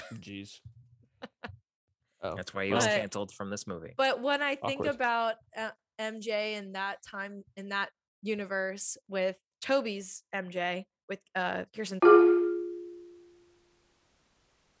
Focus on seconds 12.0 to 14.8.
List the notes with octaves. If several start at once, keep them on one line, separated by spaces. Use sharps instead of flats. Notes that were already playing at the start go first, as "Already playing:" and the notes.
F4 G#4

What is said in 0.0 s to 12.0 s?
jeez oh That's why he was But- canceled from this movie. But when I think Awkward. about uh, MJ in that time in that universe with Tobey's MJ with uh Kirsten